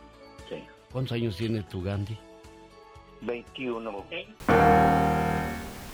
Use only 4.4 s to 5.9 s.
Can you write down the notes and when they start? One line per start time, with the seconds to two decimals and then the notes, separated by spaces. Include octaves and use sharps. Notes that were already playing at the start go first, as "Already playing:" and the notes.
4.49 D#1 D#2 A#4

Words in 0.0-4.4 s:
Sí. ¿Cuántos años tiene tu Gandhi? 21.